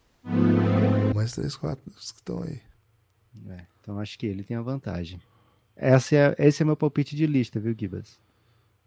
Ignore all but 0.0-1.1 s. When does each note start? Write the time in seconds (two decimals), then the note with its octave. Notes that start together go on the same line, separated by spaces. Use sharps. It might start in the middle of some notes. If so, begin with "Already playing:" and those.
0.23 G#2 F3 A3 B3
0.53 C4
0.82 G#2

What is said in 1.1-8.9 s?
mais três, quatro dos que estão aí. É, então acho que ele tem a vantagem. Essa é, esse é meu palpite de lista, viu, Gibas?